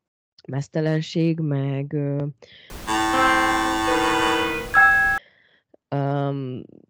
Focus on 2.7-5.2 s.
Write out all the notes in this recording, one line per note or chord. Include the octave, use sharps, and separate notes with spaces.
A2
C4
D#3 B4
G5 E6 G#6